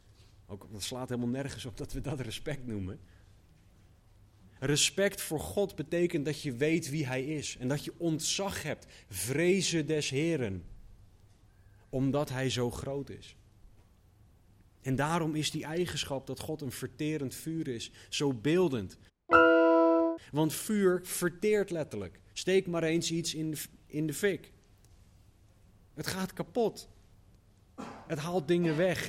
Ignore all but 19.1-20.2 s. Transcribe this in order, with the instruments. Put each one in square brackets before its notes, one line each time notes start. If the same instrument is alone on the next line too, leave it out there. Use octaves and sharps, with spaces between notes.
[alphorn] E4 [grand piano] B4 E6 F6